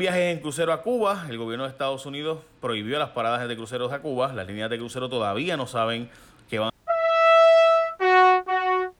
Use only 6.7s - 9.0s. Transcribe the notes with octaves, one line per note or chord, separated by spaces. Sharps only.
E5
F#4
F#4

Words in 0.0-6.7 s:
viajes en crucero a Cuba. El gobierno de Estados Unidos prohibió las paradas de cruceros a Cuba. Las líneas de crucero todavía no saben qué van